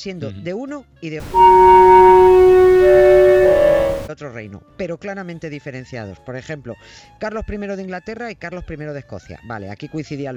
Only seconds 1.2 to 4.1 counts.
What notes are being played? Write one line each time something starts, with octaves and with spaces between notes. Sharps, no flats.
F#4 A#5
D5
D#3 E3 C#5